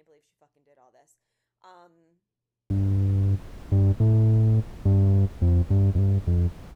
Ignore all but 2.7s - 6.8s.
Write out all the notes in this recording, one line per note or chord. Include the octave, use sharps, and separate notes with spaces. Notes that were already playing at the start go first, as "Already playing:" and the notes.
Already playing: G2
G2
A2
G2
F2
G2
F2
G2
F2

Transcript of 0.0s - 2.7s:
believe she fucking did all this." Um,